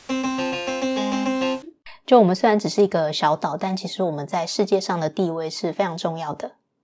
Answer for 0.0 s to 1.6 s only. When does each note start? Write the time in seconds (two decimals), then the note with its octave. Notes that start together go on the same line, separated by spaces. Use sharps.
0.09 C4
0.24 C4
0.38 F3
0.52 F3
0.67 C4
0.82 C4
0.96 G#3
1.12 C4
1.26 C4
1.41 F3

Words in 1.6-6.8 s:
就我们虽然只是一个小岛，但其实我们在世界上的地位是非常重要的。